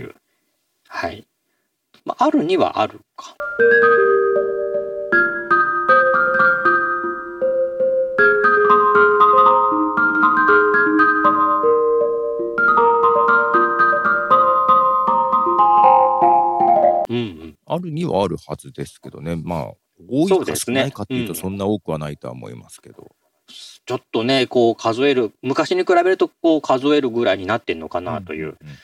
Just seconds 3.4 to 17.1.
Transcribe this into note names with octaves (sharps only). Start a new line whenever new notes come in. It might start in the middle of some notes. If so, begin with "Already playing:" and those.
Already playing: D5 D6 F6
A#4 G6
G#6
D#6 G6
G4
D5
D5
F4 F6 G#6
F4 D#6 G6
C5 D#6 G6
D6 F6
C5
G6
D6 F6
F4 D#6 G6
F4
C5
C5
G#4 F6 G#6
D#6 G6
G#4
D6
C6 D#6
G#4 D6 F6
C6 D#6
C5 D#6
A#5 D6
D#4
D6 F6
D#4
F6
C6 D#6
G6
G#4 D6 F6
F6 G#6
D#4
D#6 G6
D5 C6 D#6
A#4
D5
F4
F6
D#6
A#4 A#5 D6
C6 D#6
D5
D6 F6
F4 D#6 G6
D#6 G6
D5
D6 F6
C5 C6 D#6
C5 C6 D#6
C5 A#5 D6
C6 D#6
F4
G#5 C6
G#5
C5 G5 A#5
F4 F5 G#5
F4 G5
F5
D#5
D5 F5